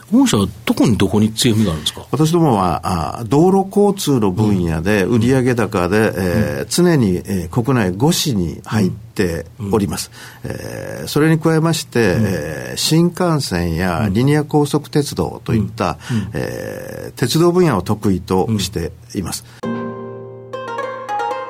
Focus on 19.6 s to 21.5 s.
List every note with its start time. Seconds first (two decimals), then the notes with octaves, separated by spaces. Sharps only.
19.63 A#2 G3 A#3 C5
20.53 C5
20.68 A#4
20.78 C#5
20.83 C5
21.09 G#4
21.19 A#4
21.31 C5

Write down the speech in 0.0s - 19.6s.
御社はどこにどこに強みがあるんですか？私どもは あ道路交通の分野で売上高で、うん、えー、常に、えー、国内5市に入ってております、うん、えー、それに加えまして、うん、えー、新幹線やリニア高速鉄道といった、うん、えー、鉄道分野を得意としています、